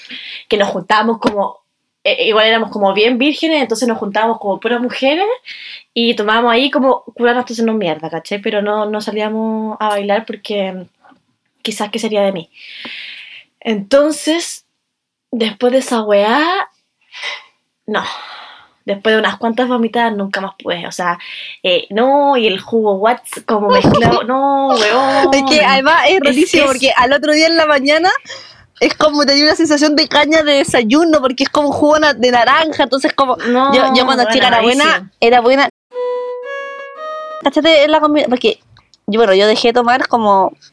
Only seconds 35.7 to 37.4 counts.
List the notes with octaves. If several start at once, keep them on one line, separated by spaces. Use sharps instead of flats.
B4
C#5
D#5